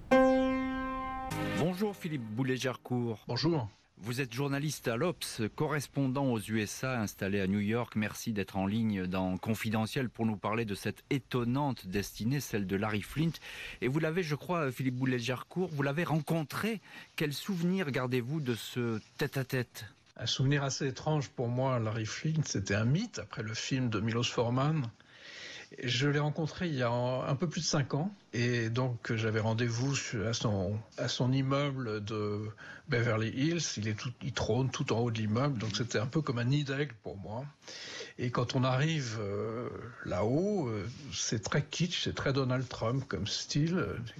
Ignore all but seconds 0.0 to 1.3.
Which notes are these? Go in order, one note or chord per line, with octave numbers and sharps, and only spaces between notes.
C4 C5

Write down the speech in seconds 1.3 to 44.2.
Bonjour Philippe Boulet-Gercourt. Bonjour. Vous êtes journaliste à l'Obs, correspondant aux USA installé à New York. Merci d'être en ligne dans Confidentiel pour nous parler de cette étonnante destinée, celle de Larry Flint. Et vous l'avez, je crois, Philippe Boulet-Gercourt, vous l'avez rencontré. Quel souvenir gardez-vous de ce tête-à-tête? Un souvenir assez étrange pour moi, Larry Flint, c'était un mythe après le film de Milos Forman. Je l'ai rencontré il y a un peu plus de cinq ans et donc j'avais rendez-vous à son, à son immeuble de Beverly Hills. Il, est tout, il trône tout en haut de l'immeuble, donc c'était un peu comme un nid d'aigle pour moi. Et quand on arrive euh, là-haut, euh, c'est très kitsch, c'est très Donald Trump comme style, euh,